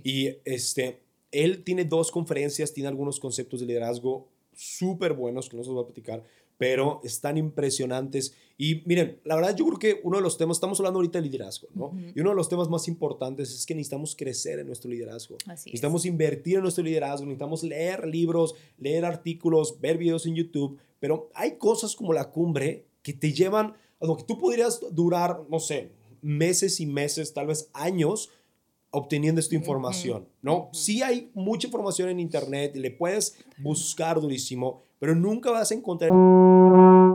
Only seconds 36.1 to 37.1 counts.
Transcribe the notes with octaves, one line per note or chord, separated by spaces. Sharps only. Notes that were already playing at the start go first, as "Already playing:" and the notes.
Already playing: F#3
F#3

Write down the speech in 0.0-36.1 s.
Y este, él tiene dos conferencias, tiene algunos conceptos de liderazgo súper buenos que no se los voy a platicar, pero están impresionantes. Y miren, la verdad yo creo que uno de los temas, estamos hablando ahorita de liderazgo, ¿no? Y uno de los temas más importantes es que necesitamos crecer en nuestro liderazgo. Así es. Necesitamos invertir en nuestro liderazgo, necesitamos leer libros, leer artículos, ver videos en YouTube, pero hay cosas como la cumbre que te llevan a lo que tú podrías durar, no sé, meses y meses, tal vez años obteniendo esta información, ¿no? ujú. Sí hay mucha información en internet, le puedes buscar durísimo, pero nunca vas a encontrar